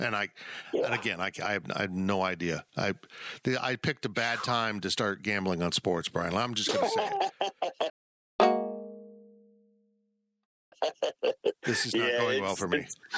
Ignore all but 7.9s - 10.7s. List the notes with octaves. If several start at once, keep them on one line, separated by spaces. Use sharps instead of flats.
G#3 A#3 F#4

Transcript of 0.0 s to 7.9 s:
And I, yeah. and again, I, I, have, I, have, no idea. I, the, I picked a bad time to start gambling on sports, Brian. I'm just going to